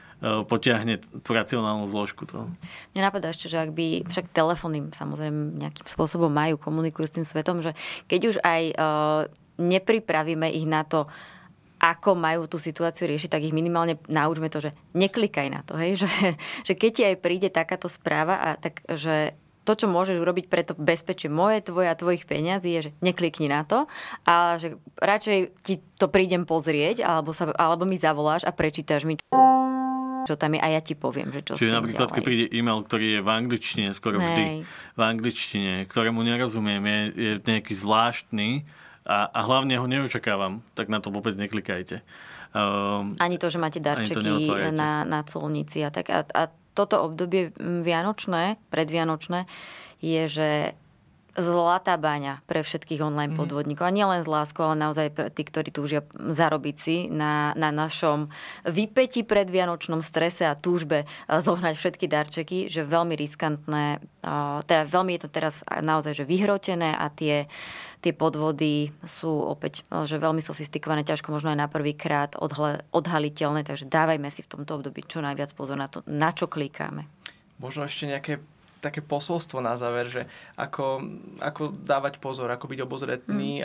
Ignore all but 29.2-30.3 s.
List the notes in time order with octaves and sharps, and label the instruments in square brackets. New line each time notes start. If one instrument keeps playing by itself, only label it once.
[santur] C4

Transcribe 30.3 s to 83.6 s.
čo tam je a ja ti poviem, že čo Čiže napríklad, ďalej. keď príde e-mail, ktorý je v angličtine, skoro Hej. vždy v angličtine, ktorému nerozumiem, je, je nejaký zvláštny a, a hlavne ho neočakávam, tak na to vôbec neklikajte. Um, ani to, že máte darčeky na, na colnici a tak. A, a toto obdobie vianočné, predvianočné, je, že zlatá baňa pre všetkých online mhm. podvodníkov. A nielen z lásku, ale naozaj tí, ktorí túžia zarobiť si na, na našom vypeti predvianočnom strese a túžbe eh, zohnať všetky darčeky, že veľmi riskantné, eh, teda veľmi je to teraz naozaj že vyhrotené a tie, tie podvody sú opäť eh, že veľmi sofistikované, ťažko možno aj na prvýkrát odhaliteľné, takže dávajme si v tomto období čo najviac pozor na to, na čo klikáme. Možno ešte nejaké také posolstvo na záver, že ako, ako dávať pozor, ako byť obozretný mm.